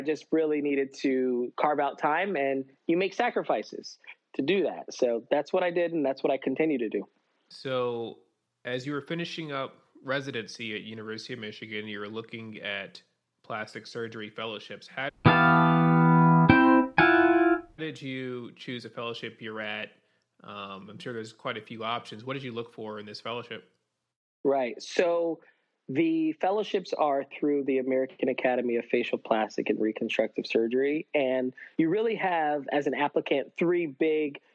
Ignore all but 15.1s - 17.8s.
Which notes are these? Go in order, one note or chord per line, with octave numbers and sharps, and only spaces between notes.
E3 B3 G4 F5 A5
C4 E4 C5 G5
E4 F4 F#5 G#5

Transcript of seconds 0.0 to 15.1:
just really needed to carve out time, and you make sacrifices to do that. So that's what I did, and that's what I continue to do. So, as you were finishing up residency at University of Michigan, you were looking at plastic surgery fellowships. How